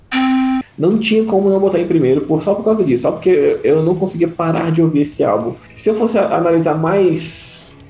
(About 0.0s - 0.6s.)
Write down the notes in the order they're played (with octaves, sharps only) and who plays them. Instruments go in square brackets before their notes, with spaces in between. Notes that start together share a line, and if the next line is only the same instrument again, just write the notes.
[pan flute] C4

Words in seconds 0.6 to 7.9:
Não tinha como não botar em primeiro, por, só por causa disso, só porque eu não conseguia parar de ouvir esse álbum. Se eu fosse analisar mais.